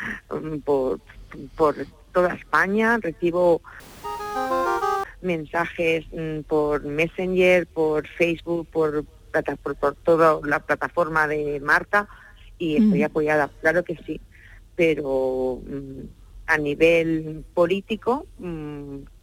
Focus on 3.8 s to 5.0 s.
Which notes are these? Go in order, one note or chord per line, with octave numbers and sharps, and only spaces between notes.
G#4 A#5
G#4 G#5
C4 G5
F4 C5
G4 A#4
G4 G#4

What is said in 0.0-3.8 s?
mm, por, por toda España, recibo